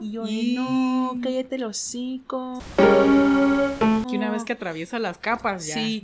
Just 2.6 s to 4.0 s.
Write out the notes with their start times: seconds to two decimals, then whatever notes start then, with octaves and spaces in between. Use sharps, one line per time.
2.78 G3 G#3 C#4 A#4
3.81 A3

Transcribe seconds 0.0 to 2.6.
Y yo, Y- no, cállate el hocico.